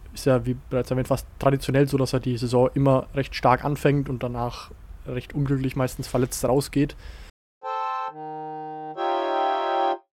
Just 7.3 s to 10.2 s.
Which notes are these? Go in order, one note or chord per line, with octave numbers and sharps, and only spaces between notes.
A4 C5 G5 A5
D#3
D#4 F4 G4 C#5 E5 G5